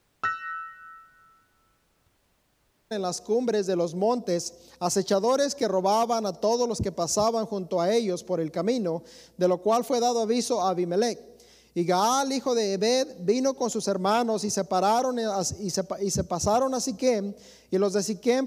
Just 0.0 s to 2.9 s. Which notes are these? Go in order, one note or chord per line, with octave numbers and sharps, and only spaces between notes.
E6 F#6 A#6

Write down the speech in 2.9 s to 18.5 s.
en las cumbres de los montes acechadores que robaban a todos los que pasaban junto a ellos por el camino, de lo cual fue dado aviso a Abimelech. Y Gaal, hijo de Ebed, vino con sus hermanos y se, pararon y se, y se pasaron a Siquem, y los de Siquem